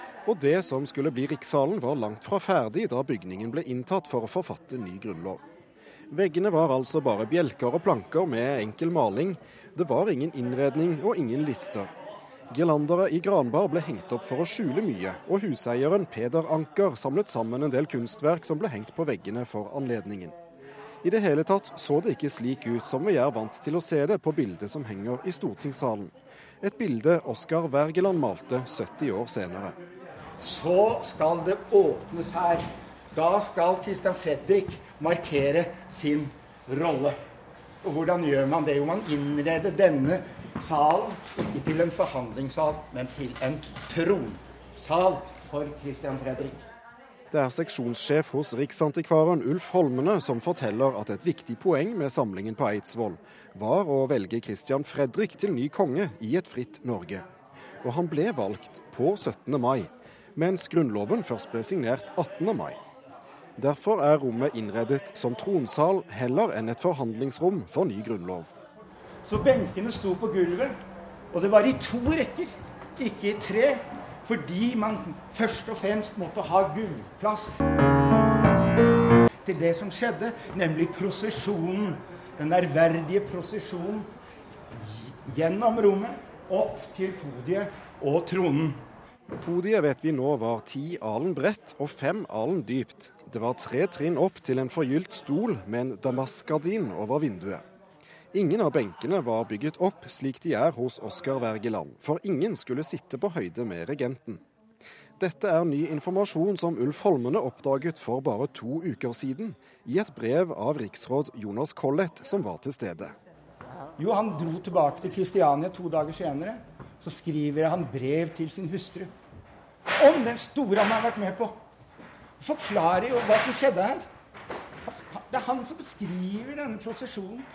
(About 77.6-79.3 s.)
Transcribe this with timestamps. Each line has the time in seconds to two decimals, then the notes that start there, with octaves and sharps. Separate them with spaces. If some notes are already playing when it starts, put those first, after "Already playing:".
Already playing: D#2 C#4
77.79 C#3
78.11 A3
78.44 A#1
78.77 A#3
79.10 A#2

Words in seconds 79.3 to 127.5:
til det som skjedde, nemlig prosesjonen. Den ærverdige prosesjonen gjennom rommet, opp til podiet og tronen. Podiet vet vi nå var ti alen bredt og fem alen dypt. Det var tre trinn opp til en forgylt stol med en damaskgardin over vinduet. Ingen av benkene var bygget opp slik de er hos Oskar Wergeland, for ingen skulle sitte på høyde med regenten. Dette er ny informasjon som Ulf Holmene oppdaget for bare to uker siden, i et brev av riksråd Jonas Collett, som var til stede. Jo, han dro tilbake til Kristiania to dager senere. Så skriver han brev til sin hustru om den store han har vært med på. Forklarer jo hva som skjedde her. Det er han som beskriver denne prosesjonen.